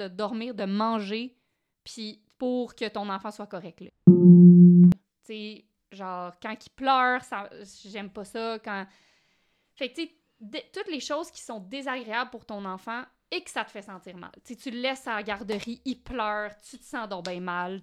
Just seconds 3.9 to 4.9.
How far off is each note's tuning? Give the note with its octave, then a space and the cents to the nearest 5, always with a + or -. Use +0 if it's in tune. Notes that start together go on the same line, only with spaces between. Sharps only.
F3 +15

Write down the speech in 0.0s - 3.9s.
de dormir, de manger, puis pour que ton enfant soit correct, là.